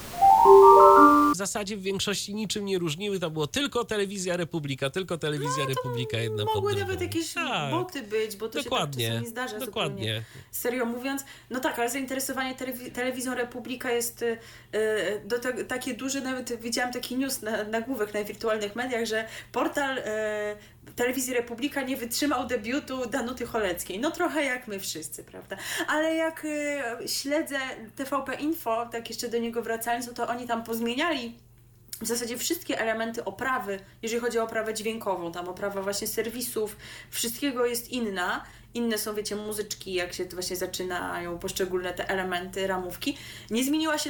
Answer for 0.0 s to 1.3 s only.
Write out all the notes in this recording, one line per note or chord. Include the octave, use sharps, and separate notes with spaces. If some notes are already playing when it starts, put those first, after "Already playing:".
F5
G5
A5
A#5
G4 A5 C6
A#5 D6
A#4
D5 C6 E6
D4 D6 F6